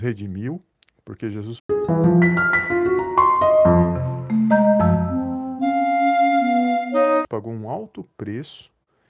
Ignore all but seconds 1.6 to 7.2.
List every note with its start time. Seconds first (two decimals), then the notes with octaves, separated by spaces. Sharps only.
1.69 G#4
1.88 E3
2.04 F3
2.22 B6
2.37 F6
2.53 B6
2.70 F4
2.86 F#4
2.99 A#5
3.18 C6
3.41 D#5
3.65 F2
3.96 C3
4.30 A3
4.50 G#3 D#5 A#5 G6
4.80 F#2 F3 A5 E6
5.09 C4
5.61 C#4 F5
6.40 B3
6.93 D#4 C#5